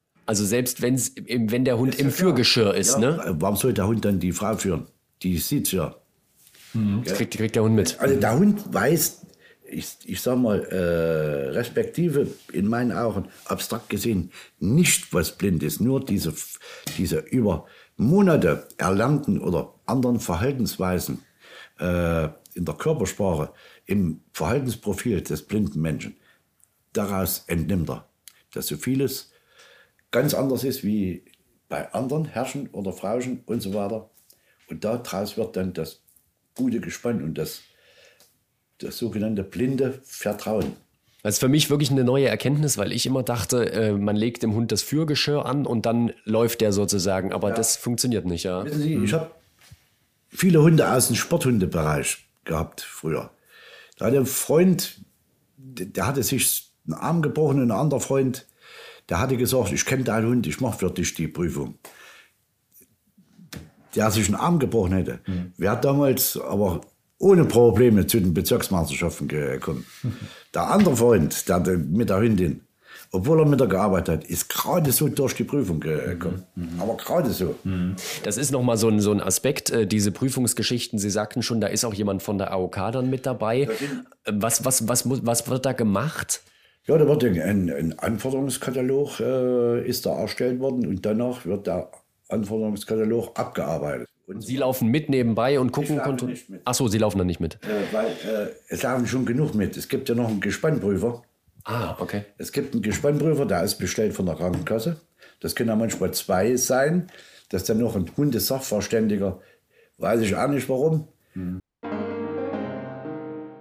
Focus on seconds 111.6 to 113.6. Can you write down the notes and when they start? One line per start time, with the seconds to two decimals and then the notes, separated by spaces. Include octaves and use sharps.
111.83 G2 A#3
111.92 G#3
112.00 A#3
112.11 A#3
112.24 D#3
112.38 C4
112.45 C#4
112.53 G#3 C4
112.64 C3
113.05 D#3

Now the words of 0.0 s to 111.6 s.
Also selbst wenn's, wenn der Hund im Führgeschirr ist, ja. ne? Warum soll der Hund dann die Frau führen? Die sieht's ja. Mhm. Das kriegt, kriegt der Hund mit. Also der Hund weiß, ich, ich sag mal, äh, respektive in meinen Augen, abstrakt gesehen, nicht, was blind ist. Nur diese, diese über Monate erlernten oder anderen Verhaltensweisen äh, in der Körpersprache, im Verhaltensprofil des blinden Menschen. Daraus entnimmt er, dass so vieles ganz anders ist wie bei anderen Herrschen oder Frauchen und so weiter. Und daraus wird dann das gute Gespann und das das sogenannte blinde Vertrauen. Das ist für mich wirklich eine neue Erkenntnis, weil ich immer dachte, äh, man legt dem Hund das Führgeschirr an und dann läuft der sozusagen. Aber ja. das funktioniert nicht, ja. Wissen Sie, ich habe viele Hunde aus dem Sporthundebereich gehabt früher. Da hatte ein Freund, der hatte sich einen Arm gebrochen und ein anderer Freund, der hatte gesagt, ich kenne deinen Hund, ich mache für dich die Prüfung. Der sich einen Arm gebrochen hätte. Mhm. Wer damals aber ohne Probleme zu den Bezirksmeisterschaften gekommen. Der andere Freund, der mit der Hündin, obwohl er mit der gearbeitet hat, ist gerade so durch die Prüfung gekommen. Mhm. Aber gerade so. Das ist nochmal so ein, so ein Aspekt, äh, diese Prüfungsgeschichten. Sie sagten schon, da ist auch jemand von der AOK dann mit dabei. Was, was, was, was wird da gemacht? Ja, da wird ein, ein Anforderungskatalog äh, ist da erstellt worden und danach wird der Anforderungskatalog abgearbeitet. Und Sie laufen mit nebenbei und gucken. Ach so, Sie laufen dann nicht mit. Äh, weil äh, es laufen schon genug mit. Es gibt ja noch einen Gespannprüfer. Ah, okay. Es gibt einen Gespannprüfer, der ist bestellt von der Krankenkasse. Das können ja manchmal zwei sein. Das ist dann noch ein Hundesachverständiger. Weiß ich auch nicht warum. Mhm.